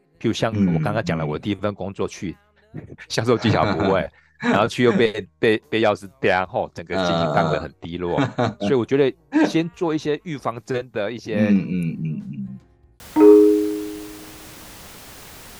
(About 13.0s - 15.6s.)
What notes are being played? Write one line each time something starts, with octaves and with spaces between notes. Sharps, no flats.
D#4 G#4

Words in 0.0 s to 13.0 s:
就像我刚刚讲了，我第一份工作去销售技巧不会，然后去又被被被钥匙掉后，整个心情当得很低落。所以我觉得先做一些预防针的一些，嗯嗯嗯，